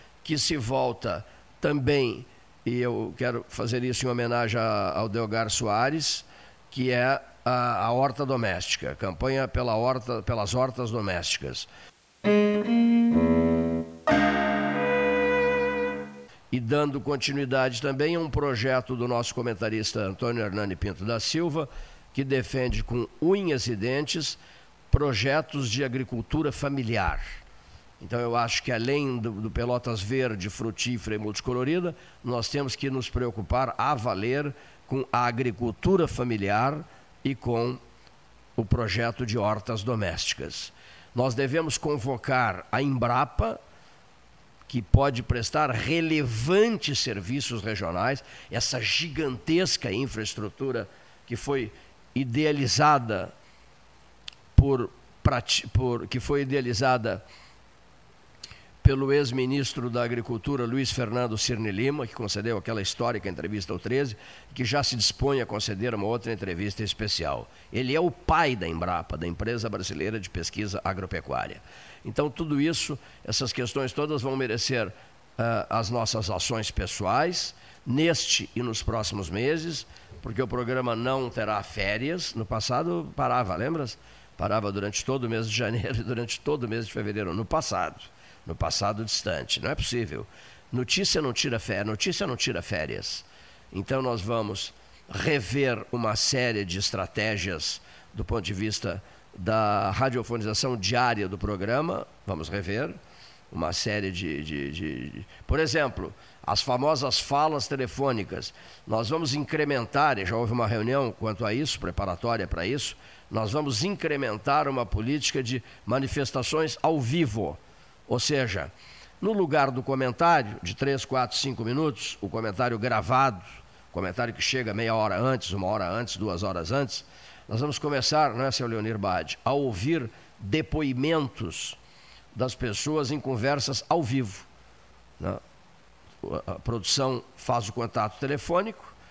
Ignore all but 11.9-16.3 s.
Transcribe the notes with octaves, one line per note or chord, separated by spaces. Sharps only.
G#3
A#3
E2
C#2 D4 D#5
B4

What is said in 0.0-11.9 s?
que se volta também e eu quero fazer isso em homenagem ao Delgar Soares, que é a, a horta doméstica, campanha pela horta, pelas hortas domésticas.